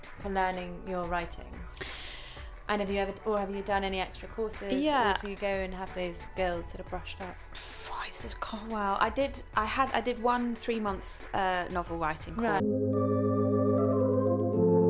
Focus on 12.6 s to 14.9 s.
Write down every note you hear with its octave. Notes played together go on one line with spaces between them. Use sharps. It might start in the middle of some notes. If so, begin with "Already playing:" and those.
Already playing: G#2 G#3 C4
D5
E5
D5
C5
B4
C5
F4
F4
G#2 F3 A3 C4 A4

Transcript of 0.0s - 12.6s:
for learning your writing? And have you ever, or have you done any extra courses? Yeah. Or do you go and have those skills sort of brushed up? It's wow! I did. I had. I did one three-month uh, novel writing Right.